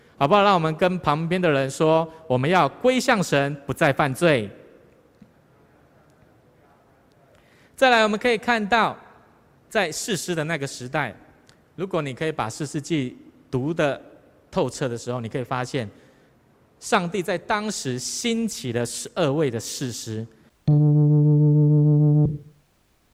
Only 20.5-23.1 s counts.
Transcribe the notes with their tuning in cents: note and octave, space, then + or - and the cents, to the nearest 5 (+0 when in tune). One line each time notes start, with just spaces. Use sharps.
D3 +25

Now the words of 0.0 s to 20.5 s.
好不好？让我们跟旁边的人说，我们要归向神，不再犯罪。再来，我们可以看到。在士师的那个时代，如果你可以把士师记读得透彻的时候，你可以发现，上帝在当时兴起了十二位的士师，